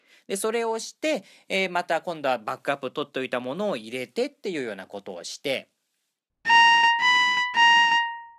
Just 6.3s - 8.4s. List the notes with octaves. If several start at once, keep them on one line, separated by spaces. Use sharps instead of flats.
A#5
B5
A#5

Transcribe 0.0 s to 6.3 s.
で、それをして、えー、また今度はバックアップ取っておいたものを入れてっていうようなことをして、